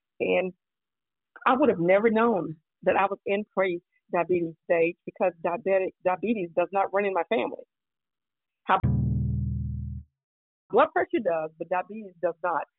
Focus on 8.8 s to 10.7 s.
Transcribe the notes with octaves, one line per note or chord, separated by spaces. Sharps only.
D#2 A#2 C#3 G3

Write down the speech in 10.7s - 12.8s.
blood pressure does, but diabetes does not.